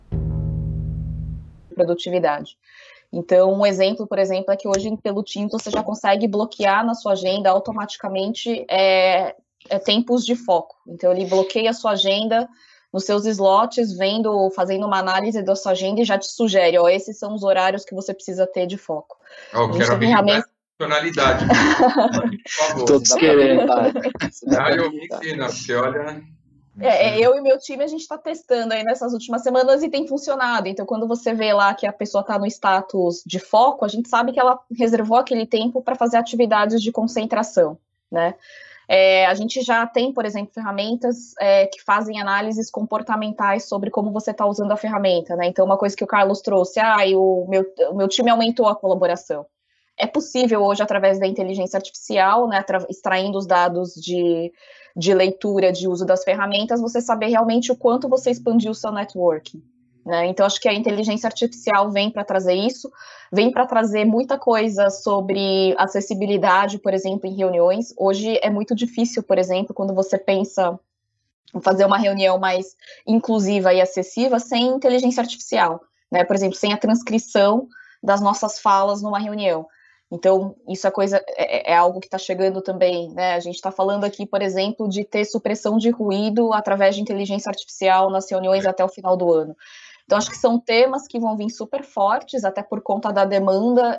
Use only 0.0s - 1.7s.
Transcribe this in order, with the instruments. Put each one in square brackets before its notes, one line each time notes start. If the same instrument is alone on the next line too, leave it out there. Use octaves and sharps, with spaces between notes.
[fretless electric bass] A1 D#2